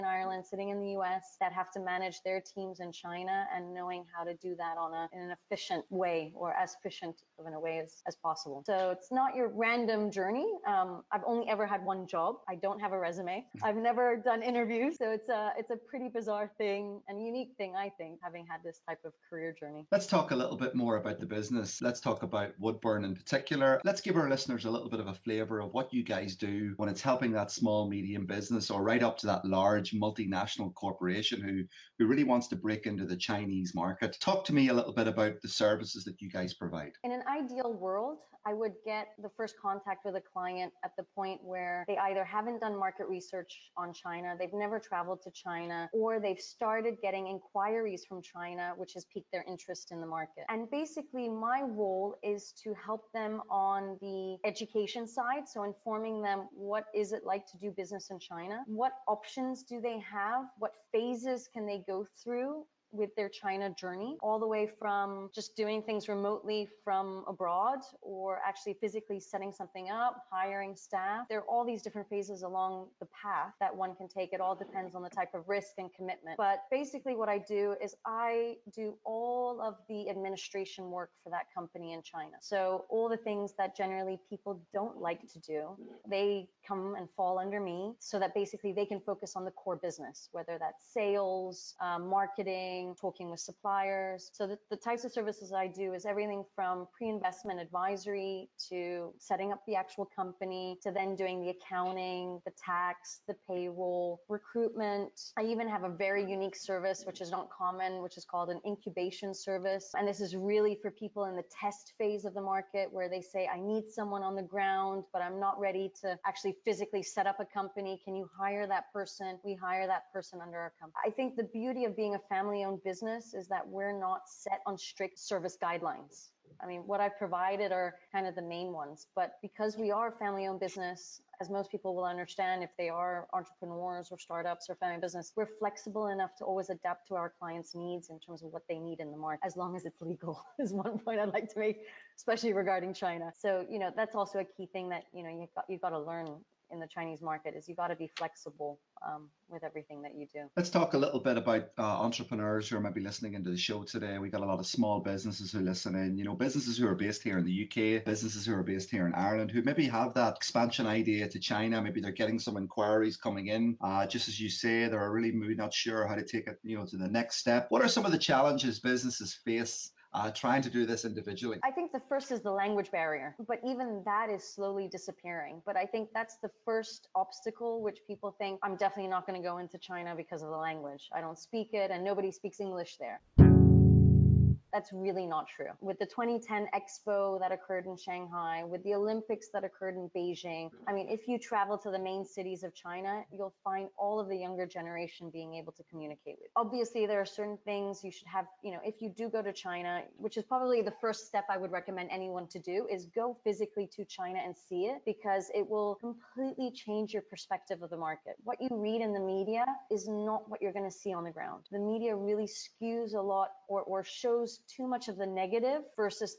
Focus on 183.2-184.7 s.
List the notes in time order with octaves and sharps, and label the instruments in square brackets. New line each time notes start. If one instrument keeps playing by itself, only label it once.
[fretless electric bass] E2 A2 C#3 F#3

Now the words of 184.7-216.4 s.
That's really not true. With the 2010 Expo that occurred in Shanghai, with the Olympics that occurred in Beijing, I mean, if you travel to the main cities of China, you'll find all of the younger generation being able to communicate with. Obviously, there are certain things you should have, you know, if you do go to China, which is probably the first step I would recommend anyone to do is go physically to China and see it because it will completely change your perspective of the market. What you read in the media is not what you're going to see on the ground. The media really skews a lot or, or shows too much of the negative versus